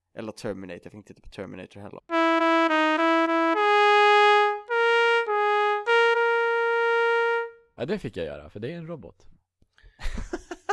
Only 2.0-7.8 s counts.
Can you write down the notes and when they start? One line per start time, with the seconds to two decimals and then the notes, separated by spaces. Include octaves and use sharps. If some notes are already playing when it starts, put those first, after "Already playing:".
2.11 E4
2.40 E4
2.69 D#4
2.98 E4
3.27 E4
3.56 G#4
4.70 A#4
5.29 G#4
5.87 A#4
6.16 A#4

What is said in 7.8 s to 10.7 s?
ja, det fick jag göra, för det är en robot.